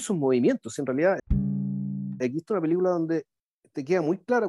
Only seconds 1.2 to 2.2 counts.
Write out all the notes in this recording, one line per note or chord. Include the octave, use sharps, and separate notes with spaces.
C#3 G3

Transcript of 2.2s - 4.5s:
aquí está una película donde te queda muy clara